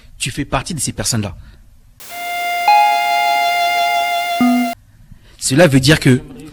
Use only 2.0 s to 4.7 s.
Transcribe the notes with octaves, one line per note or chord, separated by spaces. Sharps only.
F5
G#5
B3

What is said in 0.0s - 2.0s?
tu fais partie de ces personnes-là.